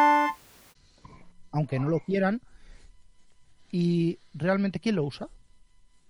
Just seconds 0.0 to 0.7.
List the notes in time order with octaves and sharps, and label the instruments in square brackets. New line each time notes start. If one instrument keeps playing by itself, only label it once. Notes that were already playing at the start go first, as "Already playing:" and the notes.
Already playing: [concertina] D4 A5 C6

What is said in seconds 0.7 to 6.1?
aunque no lo quieran, y realmente ¿quién lo usa?